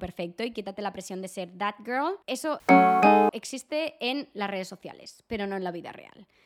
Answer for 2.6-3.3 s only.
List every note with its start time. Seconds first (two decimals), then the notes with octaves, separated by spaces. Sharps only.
2.69 F#3 A3 C#4 F#5
3.02 G#3 D#4 A4 G#5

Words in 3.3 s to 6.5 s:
existe en las redes sociales, pero no en la vida real.